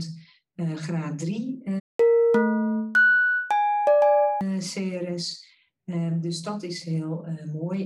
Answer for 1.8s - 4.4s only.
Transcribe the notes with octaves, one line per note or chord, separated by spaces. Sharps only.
A#4
A3
F#6
G#5
D5
G#5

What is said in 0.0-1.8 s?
graad 3